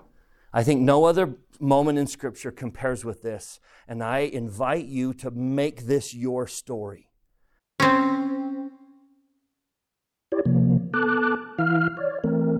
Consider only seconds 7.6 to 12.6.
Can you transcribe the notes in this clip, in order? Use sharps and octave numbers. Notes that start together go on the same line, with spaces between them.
C4 C#4
E4 G4 C#5 D5
C3 F3 A#3
B3 A4 A5 D6 F#6
E3 E4 F5 F6
C#5 D5
E3 A3 C4 A#4